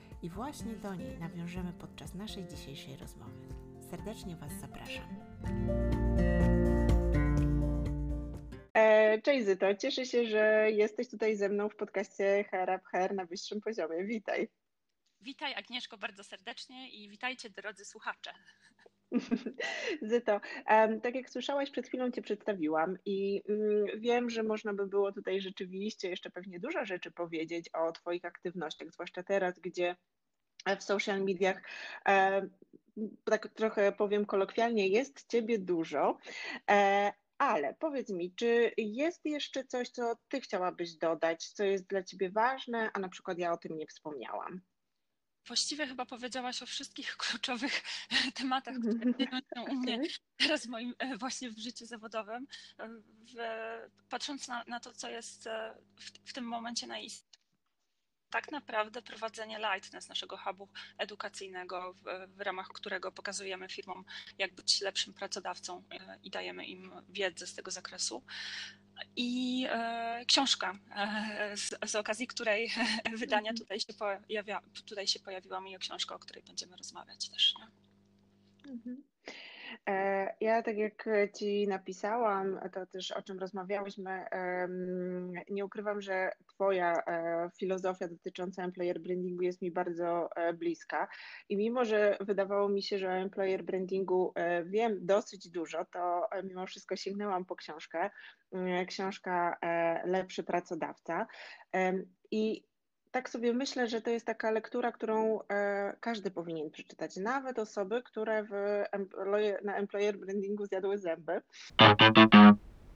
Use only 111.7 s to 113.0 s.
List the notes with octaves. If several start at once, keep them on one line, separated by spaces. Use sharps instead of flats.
A2
G#2
A2
A2
G#2